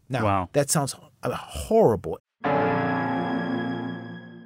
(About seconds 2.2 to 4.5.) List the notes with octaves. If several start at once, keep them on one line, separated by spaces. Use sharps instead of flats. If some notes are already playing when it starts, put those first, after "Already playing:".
A#1 F#2 A#2 D3 F3 C4 G#6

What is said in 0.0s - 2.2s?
Now, Wow. that sounds horrible.